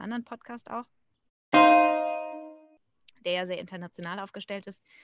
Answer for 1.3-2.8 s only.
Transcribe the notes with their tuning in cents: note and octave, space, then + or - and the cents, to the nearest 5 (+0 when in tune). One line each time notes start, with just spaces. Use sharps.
D#4 +0 C5 +0 F5 +0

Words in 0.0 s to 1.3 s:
anderen Podcast auch